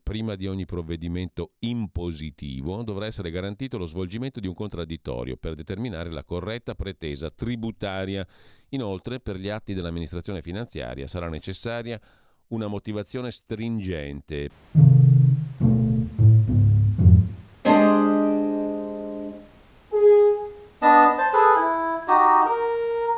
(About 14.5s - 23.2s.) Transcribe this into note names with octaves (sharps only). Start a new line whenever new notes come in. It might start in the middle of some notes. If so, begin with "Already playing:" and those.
C3 D#3
D1 B2 A3
A2
C#2 G#2 B3
D1 F2 G#2 F3
G#3 D4 G4 C5 D#5
G#4
B3 D4 D#5 A5
C5 A5
G#4 A4 B4
E4
D#4 F#4 G4 D#5
A#4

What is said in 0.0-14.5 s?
Prima di ogni provvedimento impositivo dovrà essere garantito lo svolgimento di un contraddittorio per determinare la corretta pretesa tributaria. Inoltre, per gli atti dell'amministrazione finanziaria sarà necessaria una motivazione stringente.